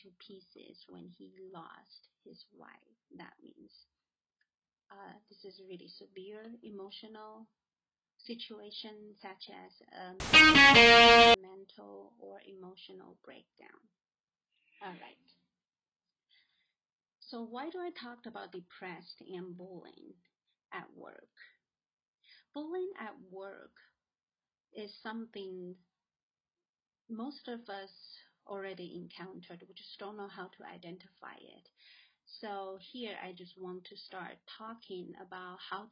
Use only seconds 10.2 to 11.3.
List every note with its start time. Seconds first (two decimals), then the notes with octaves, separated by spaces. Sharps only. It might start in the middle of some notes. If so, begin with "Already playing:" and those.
10.34 D#4
10.55 C#4
10.75 A#3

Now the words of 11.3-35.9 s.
mental or emotional breakdown. All right. So why do I talk about depressed and bullying at work? Bullying at work is something most of us already encountered. We just don't know how to identify it. So here I just want to start talking about how